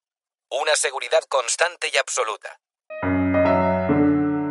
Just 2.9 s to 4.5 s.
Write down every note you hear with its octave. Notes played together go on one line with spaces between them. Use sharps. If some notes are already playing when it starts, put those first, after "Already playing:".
Already playing: D#5
F#2
D#5
F#3 E5
D3